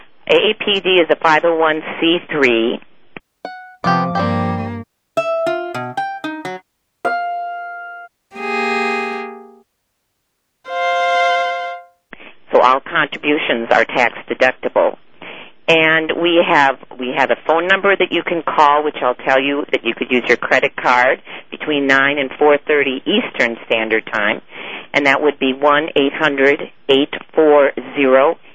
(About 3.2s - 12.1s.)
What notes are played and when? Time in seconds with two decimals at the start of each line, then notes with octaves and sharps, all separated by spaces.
3.45 F#5
3.84 C3 F3 B3 G4 D6
4.15 G2 G3 A#3 C4 G4
5.17 E5
5.46 F4
5.74 B2
5.97 G5
6.24 D#4
6.45 F#3
7.05 F5
8.36 A#3 G4 G#4
10.69 C5 F5